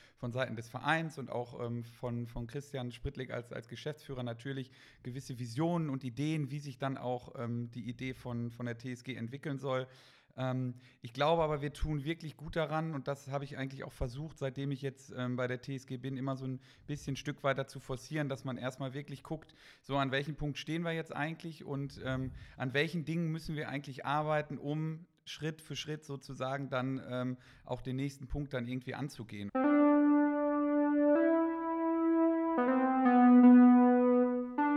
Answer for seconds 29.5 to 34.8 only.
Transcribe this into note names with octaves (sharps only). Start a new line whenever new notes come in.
C4
D4
E4
B3
C4
B3
B3
D4